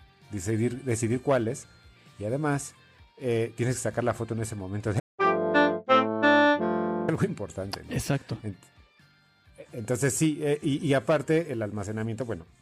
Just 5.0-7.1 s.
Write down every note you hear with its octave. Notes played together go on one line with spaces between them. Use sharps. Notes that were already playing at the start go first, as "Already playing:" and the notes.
G2 F3 A3 G4
D4
A2 A3 C4
D4
G2 F3 A3